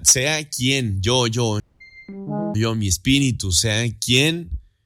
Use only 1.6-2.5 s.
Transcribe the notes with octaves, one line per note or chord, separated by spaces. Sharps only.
C7
G3
D3 G#3
E3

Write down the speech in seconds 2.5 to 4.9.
yo, mi espíritu, sea quien